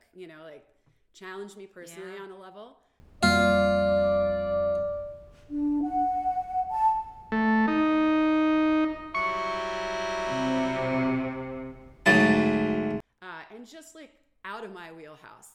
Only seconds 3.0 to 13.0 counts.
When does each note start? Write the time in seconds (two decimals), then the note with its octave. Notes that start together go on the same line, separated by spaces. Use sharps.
3.23 F2 G3 A#3 F4 D5
5.51 D4
5.82 F#5
6.70 A5
7.32 A3
7.68 D#4
9.14 F#3 G3 E4 C#6 C#7
10.28 C3
12.06 D2 G#2 F#3 A5